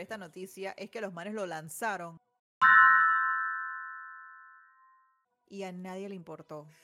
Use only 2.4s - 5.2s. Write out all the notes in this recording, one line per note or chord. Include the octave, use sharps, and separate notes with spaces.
C6 E6 F#6 G6 A6 A#6